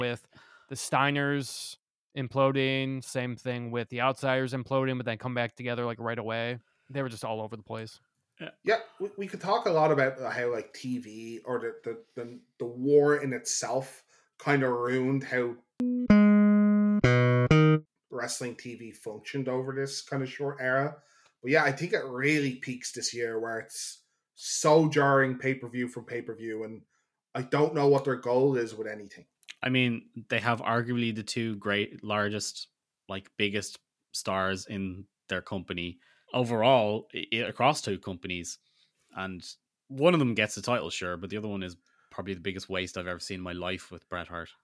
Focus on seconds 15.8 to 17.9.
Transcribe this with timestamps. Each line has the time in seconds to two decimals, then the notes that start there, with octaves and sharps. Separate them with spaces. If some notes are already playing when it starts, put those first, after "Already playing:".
Already playing: B3
16.10 G#3
17.04 B2
17.51 D#3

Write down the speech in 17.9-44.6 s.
wrestling TV functioned over this kind of short era. But yeah, I think it really peaks this year where it's so jarring pay per view from pay per view, and I don't know what their goal is with anything. I mean, they have arguably the two great, largest, like biggest stars in their company overall i- across two companies, and one of them gets the title, sure, but the other one is probably the biggest waste I've ever seen in my life with Bret Hart.